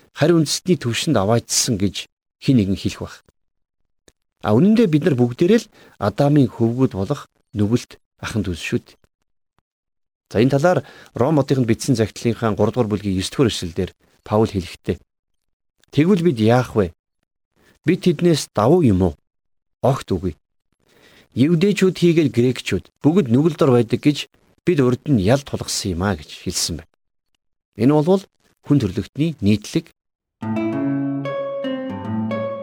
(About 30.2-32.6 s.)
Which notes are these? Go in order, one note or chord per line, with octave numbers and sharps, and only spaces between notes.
A2
E4
C#3
C#5
C4
G2
A2
C#5